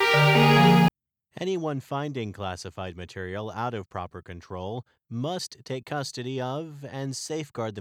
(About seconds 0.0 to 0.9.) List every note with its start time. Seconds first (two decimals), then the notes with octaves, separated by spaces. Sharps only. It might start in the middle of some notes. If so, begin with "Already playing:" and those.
Already playing: G4 A#4
0.14 D3
0.35 A#3 G#4
0.56 F3